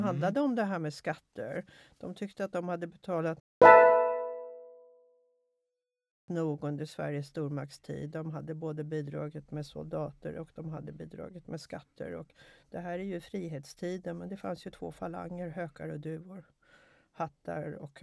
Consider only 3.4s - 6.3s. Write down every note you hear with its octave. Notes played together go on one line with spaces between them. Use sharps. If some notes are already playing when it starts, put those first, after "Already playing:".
B4 E5 A5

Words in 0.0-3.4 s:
handlade om det här med skatter. De tyckte att de hade betalat